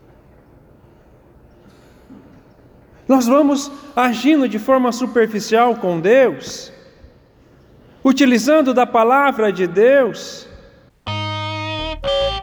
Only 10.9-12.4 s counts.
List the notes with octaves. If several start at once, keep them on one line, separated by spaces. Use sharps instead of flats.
G#2 D#4
D#1
B1 G4 C#5
A1